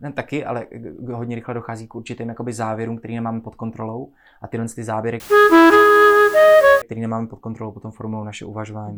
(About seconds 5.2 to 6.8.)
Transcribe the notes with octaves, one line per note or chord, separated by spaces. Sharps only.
G#4
E4
G#4
D#5
C#5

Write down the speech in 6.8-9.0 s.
které nemáme pod kontrolou, potom formulují naše uvažování.